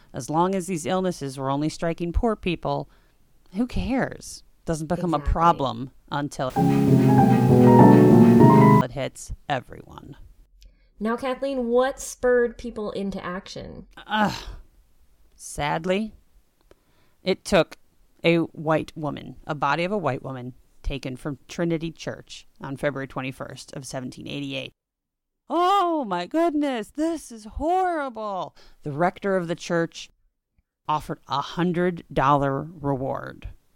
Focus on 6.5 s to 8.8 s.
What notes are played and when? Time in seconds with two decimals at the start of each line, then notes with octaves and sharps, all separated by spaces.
6.56 C#3 F3 G#3 G5
6.87 C3 F3 G#3
7.08 G#5
7.18 B2 F#3 A3 G5
7.49 B2 G#3
7.67 A#5
7.79 D3 F#3 A3 A5
8.09 A#2 F#3 A3
8.40 C3 D#3 G#3 A#5
8.50 C6
8.61 B5